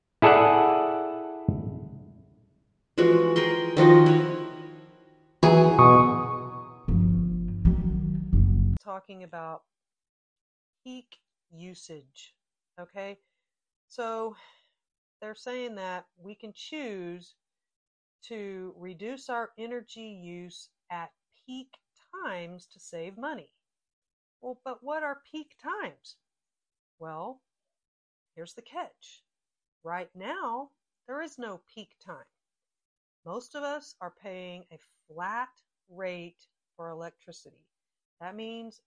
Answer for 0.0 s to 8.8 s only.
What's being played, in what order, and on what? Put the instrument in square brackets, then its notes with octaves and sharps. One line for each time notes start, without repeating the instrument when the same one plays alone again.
[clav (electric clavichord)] E4 G#4 A4 D5 E5 F#5
[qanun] E3 F3 G#3 F#4
G#4 A#4 G5 C6
D#3 F3 F#4 D#5
E4 B4 C#5
[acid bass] E3 [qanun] F#3 G#4
[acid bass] B2 [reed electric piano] C#6 D#6
[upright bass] G1 F3
D#3 F#3
F#1 F#3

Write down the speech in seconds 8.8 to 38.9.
talking about peak usage okay so they're saying that we can choose to reduce our energy use at peak times to save money. Well, but what are peak times? Well, here's the catch. Right now, there is no peak time. most of us are paying a flat rate for electricity. That means